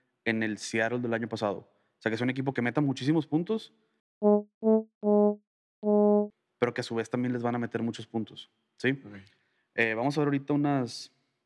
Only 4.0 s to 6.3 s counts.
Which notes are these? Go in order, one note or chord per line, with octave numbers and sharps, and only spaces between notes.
G#3
A3
G#3
G#3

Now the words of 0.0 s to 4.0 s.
en el Seattle del año pasado. O sea, que es un equipo que meta muchísimos puntos,